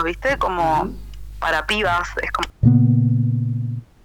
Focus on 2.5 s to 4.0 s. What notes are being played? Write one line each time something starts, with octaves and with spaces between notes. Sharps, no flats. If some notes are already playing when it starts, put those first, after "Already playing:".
A#2 C#3 A#3 B3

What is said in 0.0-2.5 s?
¿viste? Como para pibas, es como